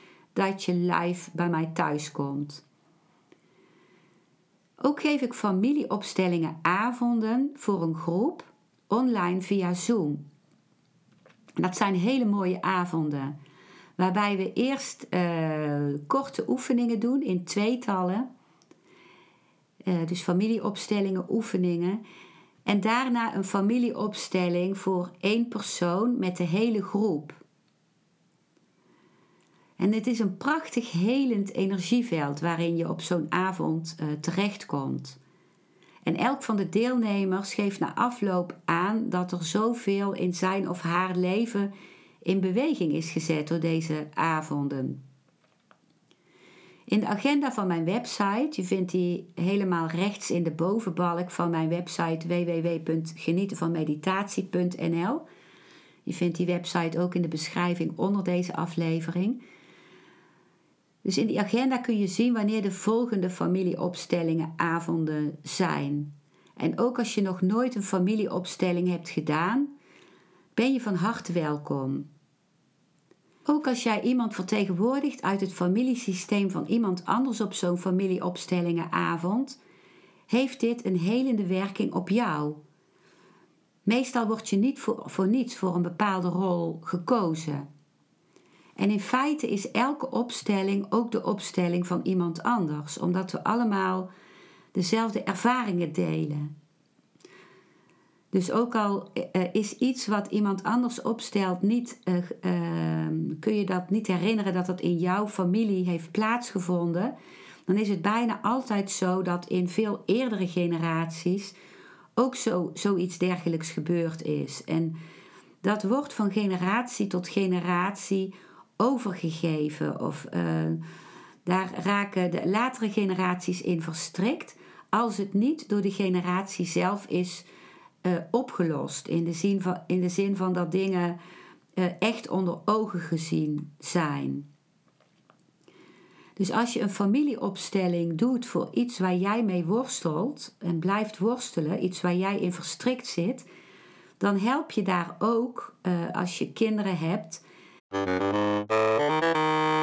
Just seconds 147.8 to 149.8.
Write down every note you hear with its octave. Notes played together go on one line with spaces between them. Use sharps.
G2
F#2
G2
G#2
A2
D3
D#3
E3
D#3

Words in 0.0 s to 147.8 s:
dat je live bij mij thuis komt. Ook geef ik familieopstellingen avonden voor een groep online via Zoom. dat zijn hele mooie avonden waarbij we eerst uh, korte oefeningen doen in tweetallen. Uh, dus familieopstellingen, oefeningen. En daarna een familieopstelling voor één persoon met de hele groep. En het is een prachtig helend energieveld waarin je op zo'n avond uh, terechtkomt. En elk van de deelnemers geeft na afloop aan dat er zoveel in zijn of haar leven in beweging is gezet door deze avonden. In de agenda van mijn website, je vindt die helemaal rechts in de bovenbalk van mijn website www.genietenvanmeditatie.nl. Je vindt die website ook in de beschrijving onder deze aflevering. Dus in die agenda kun je zien wanneer de volgende familieopstellingen avonden zijn. En ook als je nog nooit een familieopstelling hebt gedaan, ben je van harte welkom. Ook als jij iemand vertegenwoordigt uit het familiesysteem van iemand anders op zo'n familieopstellingenavond, heeft dit een helende werking op jou. Meestal word je niet voor, voor niets voor een bepaalde rol gekozen. En in feite is elke opstelling ook de opstelling van iemand anders, omdat we allemaal dezelfde ervaringen delen. Dus ook al uh, is iets wat iemand anders opstelt, niet, uh, uh, kun je dat niet herinneren dat dat in jouw familie heeft plaatsgevonden, dan is het bijna altijd zo dat in veel eerdere generaties ook zo, zoiets dergelijks gebeurd is. En dat wordt van generatie tot generatie overgegeven of daar raken de latere generaties in verstrikt als het niet door de generatie zelf is uh, opgelost. In de, zin van, in de zin van dat dingen uh, echt onder ogen gezien zijn. Dus als je een familieopstelling doet voor iets waar jij mee worstelt en blijft worstelen, iets waar jij in verstrikt zit, dan help je daar ook, uh, als je kinderen hebt,